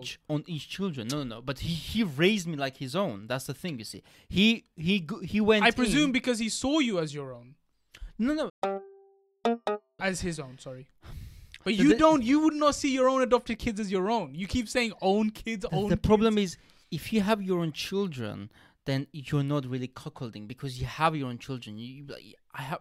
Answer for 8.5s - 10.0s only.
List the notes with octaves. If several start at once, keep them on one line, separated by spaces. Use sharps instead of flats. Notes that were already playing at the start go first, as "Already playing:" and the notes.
G3
A#3
G#3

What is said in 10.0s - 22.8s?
as his own. Sorry, but you the- don't. You would not see your own adopted kids as your own. You keep saying own kids, own. the problem is if you have your own children then you're not really cuckolding because you have your own children you, you- i have